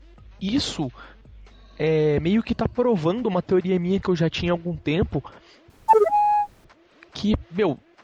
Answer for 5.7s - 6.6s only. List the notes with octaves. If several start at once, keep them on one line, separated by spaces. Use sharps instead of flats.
A5
A4
G#4
E5
G#5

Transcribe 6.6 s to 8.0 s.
Que, meu,